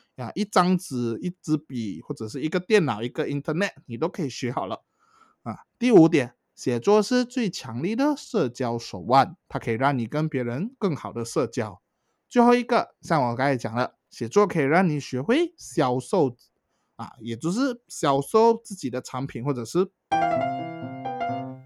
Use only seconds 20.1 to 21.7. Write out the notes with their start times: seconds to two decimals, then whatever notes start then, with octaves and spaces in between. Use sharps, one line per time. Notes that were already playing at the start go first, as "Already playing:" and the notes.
20.11 E3 G5
20.22 F5
20.31 C3 E5
20.41 F5
20.59 E3
20.82 C3
21.05 B3 G5
21.20 F5
21.29 C3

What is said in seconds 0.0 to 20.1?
啊，一张纸、一支笔或者是一个电脑、一个 Internet，你都可以学好了 啊。第五点，写作是最强力的社交手腕，它可以让你跟别人更好的社交。最后一个，像我刚才讲了。写作可以让你学会销售，啊，也就是销售自己的产品，或者是